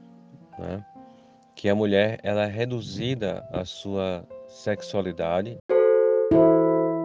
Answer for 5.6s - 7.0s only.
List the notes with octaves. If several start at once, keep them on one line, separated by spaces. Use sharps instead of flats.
F#4 A4 C5
E4 F#4 A4 C5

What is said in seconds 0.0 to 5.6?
né, que a mulher ela é reduzida à sua sexualidade